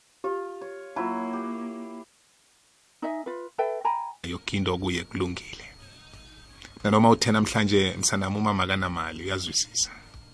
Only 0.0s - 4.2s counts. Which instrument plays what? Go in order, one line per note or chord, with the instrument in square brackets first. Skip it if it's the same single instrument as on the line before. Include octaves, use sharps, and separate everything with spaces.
[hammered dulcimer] F4 [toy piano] G4
[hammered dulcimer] C#5
[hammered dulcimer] F#3 E4 [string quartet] A#3 [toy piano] F4 A5
[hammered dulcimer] G4
[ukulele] D#4 D#5 E5 G#5
F4 B4
A4 B4 E5 G5
G5 G#5 A#5 B5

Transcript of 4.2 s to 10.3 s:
yoke into kuye kulungile. Nanoma uthe namhlanje msanami umama kanamali uyazwisisa.